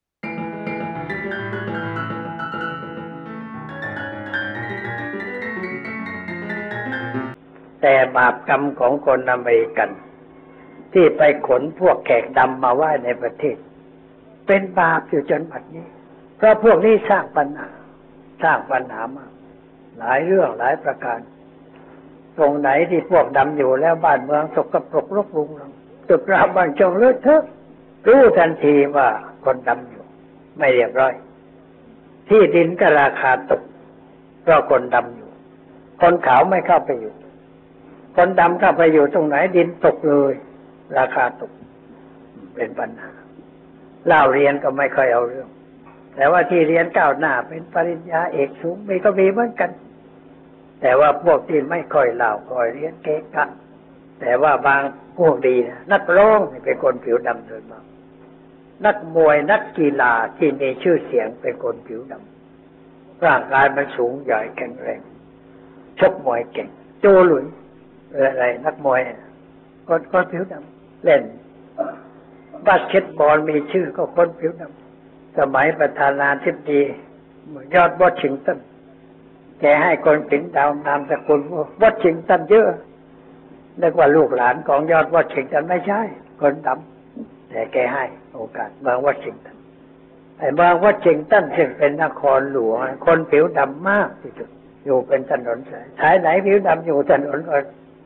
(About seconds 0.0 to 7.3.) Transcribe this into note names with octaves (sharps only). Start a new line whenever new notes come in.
E3 C7 D7
E3
G#3
E3 C7 D7
E3
D2
G3 A6 B6
G3
G6 A6
A2
G3 F#6 G#6
E3
F6 G6
A2
C#3 E6 F#6
E3
E3
C#3 E6 F#6
E3 F6
E6 F#6
C#3
E3
E3
C#3
A3
A3
D#2
C#4 G#6
G#2 A6
C#4 F#6 G#6
G#2
C#4 G#6
G6 A6
G#2
A#2 A#6
B6
G3 A#6
B6
A#2 G#6 A#6
D4 G#6 A#6
G3
A6 B6
B3
B6
A3 A#6 C7
F#3
B6 C#7
C#3
A3 B6 C#7
F#2
A#6 C7
F#2
F3 A#6 C7
G#3
A6 B6
G#3
A#2 G#6 A#6
C4
G6 A6
A#2
C3